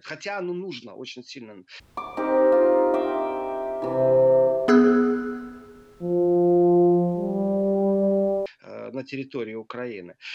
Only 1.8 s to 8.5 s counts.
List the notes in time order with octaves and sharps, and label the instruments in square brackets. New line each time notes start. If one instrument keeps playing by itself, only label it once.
[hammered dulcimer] D6
C4 D#4 G4 A#4
F4
E5 G5 D6
C3 E3
[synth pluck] B3 G#4 E6 F#6
[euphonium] F3
G3